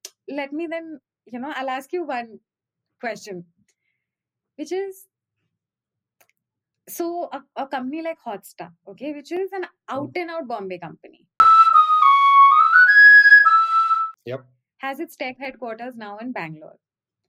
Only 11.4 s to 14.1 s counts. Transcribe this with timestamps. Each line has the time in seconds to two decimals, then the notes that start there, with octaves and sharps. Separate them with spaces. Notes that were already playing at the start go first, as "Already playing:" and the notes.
Already playing: E6
11.74 D#6
12.02 C#6
12.51 D#6
12.60 E6
12.73 F#6
12.87 G#6
13.45 E6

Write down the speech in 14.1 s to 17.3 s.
Yep. Has its tech headquarters now in Bangalore.